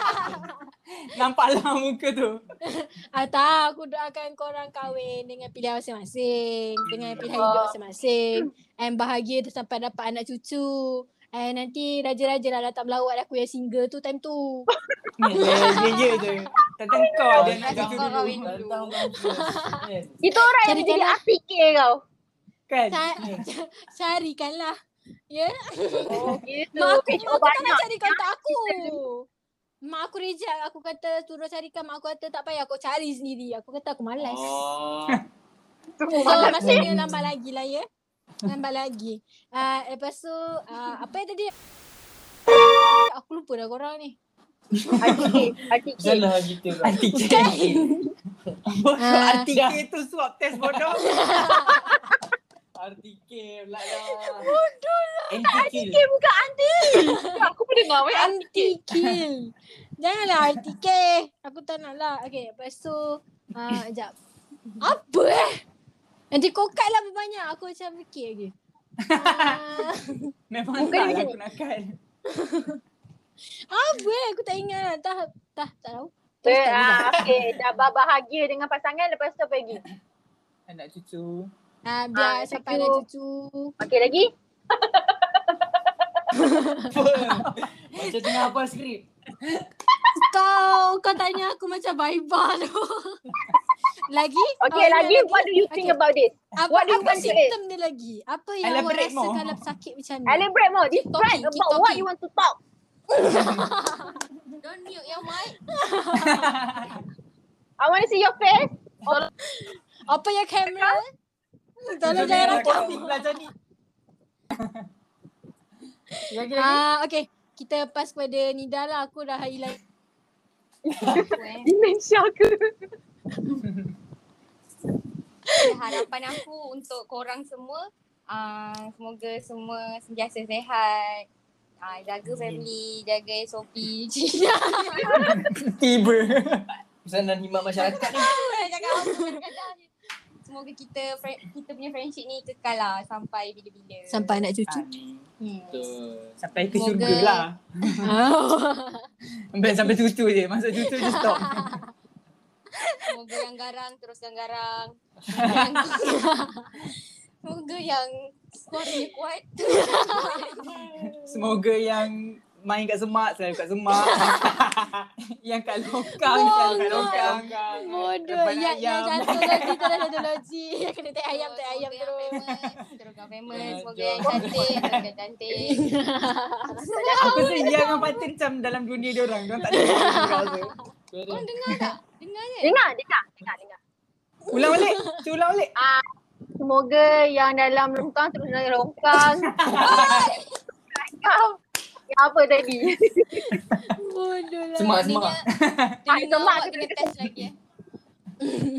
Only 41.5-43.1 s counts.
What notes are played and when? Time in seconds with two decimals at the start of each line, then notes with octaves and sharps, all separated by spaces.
42.48 A#4 C#5 A#5 D6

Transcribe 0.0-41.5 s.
Nampaklah muka tu. Ah tak, aku doakan korang kahwin dengan pilihan masing-masing, dengan pilihan hidup masing-masing. And bahagia tu sampai dapat anak cucu. And nanti raja-raja lah datang melawat aku yang single tu time tu. Ya, ya, ya tu. Tentang kau ada nak Tentang cucu kau dulu. Kita orang yang jadi. RTK kau. Kan? Sa- carikanlah. Ya. Oh gitu. Mak aku, mak aku tak nak cari kontak aku. Mak aku reject. Aku kata suruh carikan. Mak aku kata tak payah aku cari sendiri. Aku kata aku malas. Oh. So maksudnya lambat lagi lah ya. Lambat lagi. Uh, lepas tu uh, apa yang tadi?